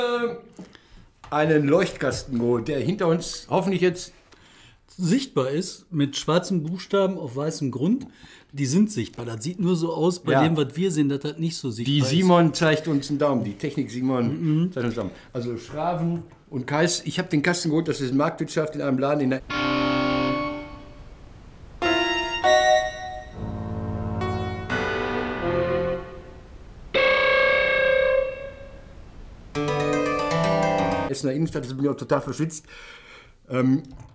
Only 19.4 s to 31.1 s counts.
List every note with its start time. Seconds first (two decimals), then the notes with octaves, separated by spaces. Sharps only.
19.50 C3 D4 F4 C#6
21.82 E4 F4 A#5
22.44 F#4 D#5 F#5 A#6 B6
23.33 A1 F#2
24.21 F#4
24.70 B1 B3 G4 A4 F#6
25.40 F1 F3 F#4
26.96 C5 C#5
29.55 D3
29.68 B3
29.80 D#5
29.93 C5
30.06 D5
30.19 D4
30.31 E3
30.44 G3
30.63 C5
30.78 F#2
30.91 D#4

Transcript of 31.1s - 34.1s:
Essener Innenstadt, das bin ich auch total verschwitzt. Ähm,